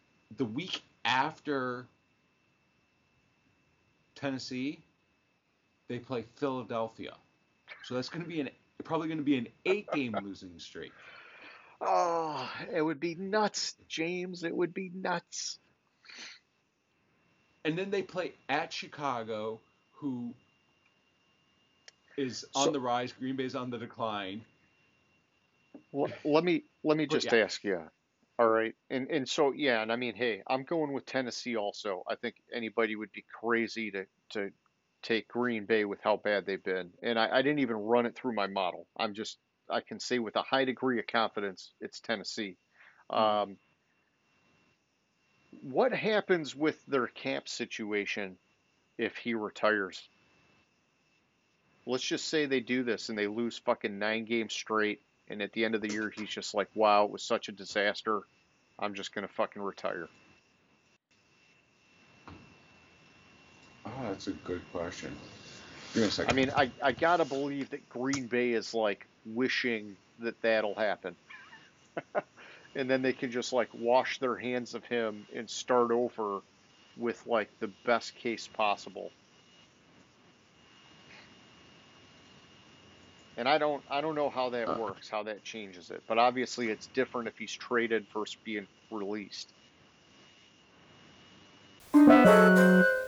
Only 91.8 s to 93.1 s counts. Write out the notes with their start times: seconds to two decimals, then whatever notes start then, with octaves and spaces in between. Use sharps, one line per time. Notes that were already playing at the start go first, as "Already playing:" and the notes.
91.94 D4 D#4 C6
92.07 B3 C5 E5
92.25 F#3 G#4 A4 C#5 D#5 F#6
92.56 C5